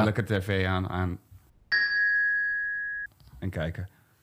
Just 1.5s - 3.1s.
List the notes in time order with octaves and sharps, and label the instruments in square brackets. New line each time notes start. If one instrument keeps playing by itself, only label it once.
[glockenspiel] G#6 A#6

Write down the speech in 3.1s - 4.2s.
en kijken.